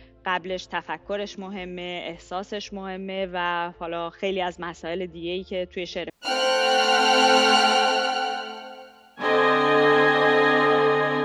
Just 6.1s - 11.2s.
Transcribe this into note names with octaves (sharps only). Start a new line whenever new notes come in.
A3 C4 F#5 G5 F6 F#6
D3 C4 D#5 G#5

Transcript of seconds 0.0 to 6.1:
قبلش تفکرش مهمه احساسش مهمه و حالا خیلی از مسائل دیگه ای که توی شعر